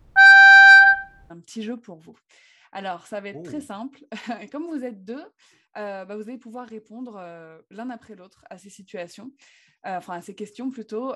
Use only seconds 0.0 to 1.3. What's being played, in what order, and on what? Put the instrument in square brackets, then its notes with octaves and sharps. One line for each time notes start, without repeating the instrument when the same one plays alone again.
[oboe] G5